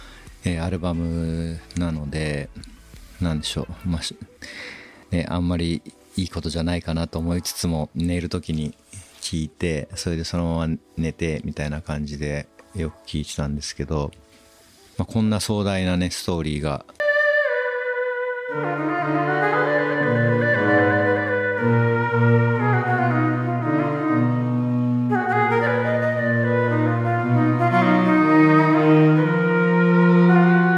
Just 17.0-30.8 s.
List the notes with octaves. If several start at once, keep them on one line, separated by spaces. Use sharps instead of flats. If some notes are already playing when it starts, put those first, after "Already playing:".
Already playing: D5
B4
D3 A#4
F4
D#4
F4
D3 D#4
F4
F#4
G#4
B4
D5
B4
D5
A#2 B4
D5
B4
D5
G#2 B4
D5
B4
D5
B4
D5
B4
A#2 A#4
A#2
B2 G#4
F#4
F#4
F4
D#4
F4
D3 D#4
F4
D#4
B2
G#4
A#2 F#4
F#4
G#4
A#4
D5
B4
D#5
D#5
A#2 D5
B4
D#4
F4
F4
B2
D#4
F4
F#3 F4
D#4
D#4
D#3
D#3 F4
A#4
B4
F3 A#4
F#4
F4
F#4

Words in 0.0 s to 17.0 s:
えーアルバムなのでなんでしょう、まあね、あんまりいいことじゃないかなと思いつつも寝る時に聞いてそれでそのまま寝てみたいな感じでよく聞いてたんですけど、まあ、こんな壮大なねストーリーが